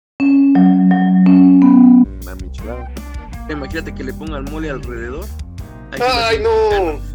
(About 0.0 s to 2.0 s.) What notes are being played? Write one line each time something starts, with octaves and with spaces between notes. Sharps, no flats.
C#4
F#3
F#3
C#4
B3